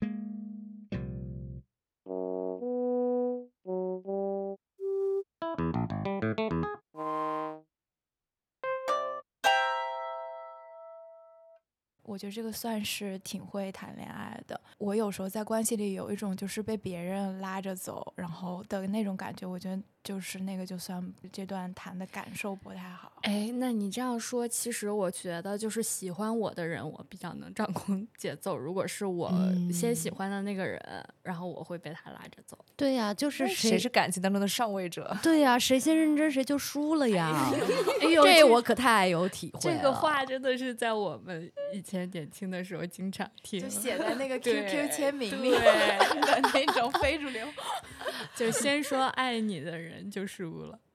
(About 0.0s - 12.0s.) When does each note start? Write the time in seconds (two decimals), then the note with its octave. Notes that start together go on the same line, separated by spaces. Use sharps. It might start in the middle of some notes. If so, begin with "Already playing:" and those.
0.02 G#3 A#3
0.92 C2 A#2 F3 G3
2.07 F#2
2.61 B3
3.67 F#3
4.07 G3
4.80 G4
5.42 E4
5.58 E2
5.74 A#1
5.90 G#1
6.05 G3
6.22 A2
6.38 A3
6.51 E2
6.63 G#4
6.97 D#3 C6
8.64 C5
8.88 C3 D5
9.44 C5 E5 G5 A#5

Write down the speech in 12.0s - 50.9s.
我觉得这个算是挺会谈恋爱的。我有时候在关系里有一种就是被别人拉着走，然后的那种感觉，我觉得就是那个就算这段谈的感受不太好。哎，那你这样说，其实我觉得就是喜欢我的人，我比较能掌控节奏。如果是我嗯先喜欢的那个人，然后我会被他拉着走。对呀、就是谁谁是感情当中的上位者？对呀、谁先认真谁就输了呀！哎呦，这我可太有体会了。这个话真的是在我们以前年轻的时候经常听就，写在那个 QQ 签名里对 的那种非主流。就先说爱你的人人就输了。